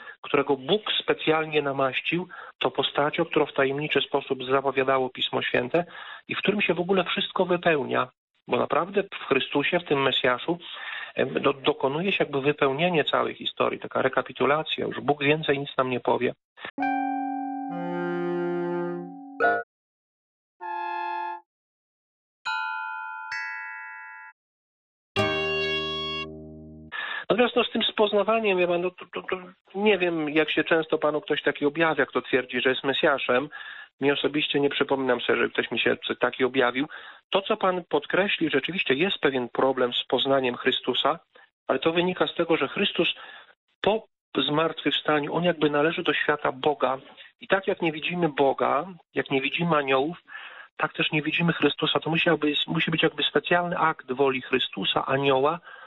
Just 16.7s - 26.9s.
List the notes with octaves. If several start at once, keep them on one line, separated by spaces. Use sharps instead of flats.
C#4 F#5 G5
F3
G#2 G#3 A#4 C5 D5 F5
F4 G#5 A5
A5 B5 F6 F#6 D#7 G7
G6 G#6 A#6 B6 C#7 E7
D#2 D#4 G4 C#5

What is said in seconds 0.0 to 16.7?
którego Bóg specjalnie namaścił, to postacią, którą w tajemniczy sposób zapowiadało Pismo Święte i w którym się w ogóle wszystko wypełnia. Bo naprawdę w Chrystusie, w tym Mesjaszu, do, dokonuje się jakby wypełnienie całej historii, taka rekapitulacja. Już Bóg więcej nic nam nie powie.